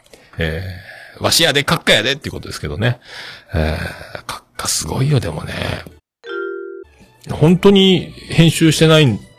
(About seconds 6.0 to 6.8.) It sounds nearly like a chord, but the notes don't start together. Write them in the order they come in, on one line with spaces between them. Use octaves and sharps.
A#4 G4 F4